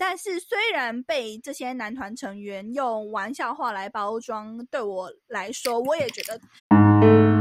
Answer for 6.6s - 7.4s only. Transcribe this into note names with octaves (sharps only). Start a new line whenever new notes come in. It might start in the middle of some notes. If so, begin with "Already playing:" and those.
G#2
A3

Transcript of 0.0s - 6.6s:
但是虽然被这些男团成员用玩笑话来包装，对我来说，我也觉得